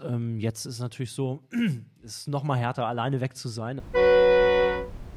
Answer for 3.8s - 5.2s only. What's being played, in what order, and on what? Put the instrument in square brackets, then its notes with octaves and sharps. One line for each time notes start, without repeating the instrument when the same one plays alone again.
[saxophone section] F#3 C#4 B4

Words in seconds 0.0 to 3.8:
Ähm, jetzt ist es natürlich so, es ist noch mal härter, alleine weg zu sein.